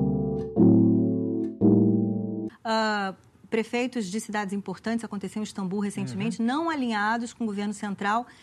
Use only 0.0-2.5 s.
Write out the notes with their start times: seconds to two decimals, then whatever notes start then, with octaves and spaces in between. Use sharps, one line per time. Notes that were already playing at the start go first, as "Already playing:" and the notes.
Already playing: D2 C3 G3 A#3
0.56 A2 F#3 C4 F#4
1.61 A2 G3 A#3 D#4 G4